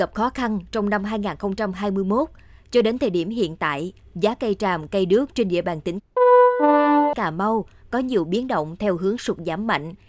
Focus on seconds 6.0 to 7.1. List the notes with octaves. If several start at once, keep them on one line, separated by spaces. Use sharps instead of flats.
B4
D4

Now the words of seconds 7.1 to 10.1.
Cà Mau có nhiều biến động theo hướng sụt giảm mạnh,